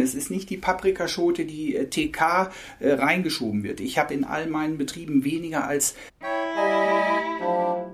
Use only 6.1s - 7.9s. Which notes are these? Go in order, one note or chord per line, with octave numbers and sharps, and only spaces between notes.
E4 C#5 G5
G3 D#5 F#5 G#5 A#5 B5
A3 G4
F3 F#3 D4 G4